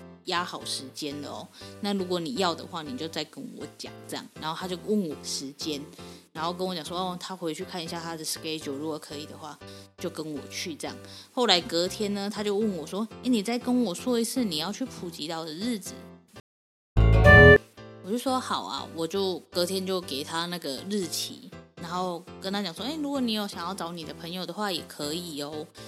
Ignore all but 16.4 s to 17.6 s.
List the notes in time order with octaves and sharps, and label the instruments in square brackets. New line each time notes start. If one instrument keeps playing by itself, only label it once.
[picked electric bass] A1 [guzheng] A2 F5
[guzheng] A2 F#3
[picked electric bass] A#1 E2 G#2 [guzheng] G#3 [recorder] D5
[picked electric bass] E2 B2